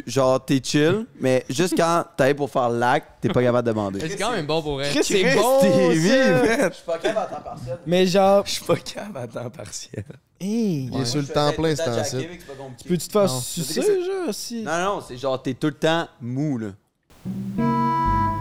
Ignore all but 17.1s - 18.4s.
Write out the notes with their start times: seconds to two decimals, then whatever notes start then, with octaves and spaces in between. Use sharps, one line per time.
17.25 B2 F#3 G3
17.58 C#3 A#3 E4
18.05 G1 G#2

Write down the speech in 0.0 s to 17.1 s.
Genre, t'es chill, mais juste quand t'arrives pour faire l'acte, t'es pas capable de bander. C'est quand même bon pour elle. Chris, c'est Chris, bon, man! suis pas capable à temps partiel. Mais genre, Je suis pas calme à temps partiel. hey, Il est sur le temps plein, c'est ci peux-tu te faire sucer, genre, si... Non, non, c'est genre, t'es tout le temps mou, là.